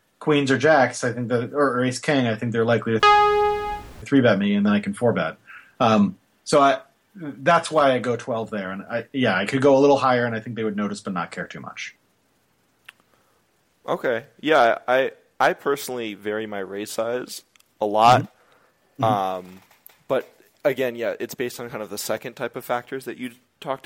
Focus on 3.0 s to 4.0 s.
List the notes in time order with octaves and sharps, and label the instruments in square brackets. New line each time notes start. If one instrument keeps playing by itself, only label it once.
[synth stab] G#4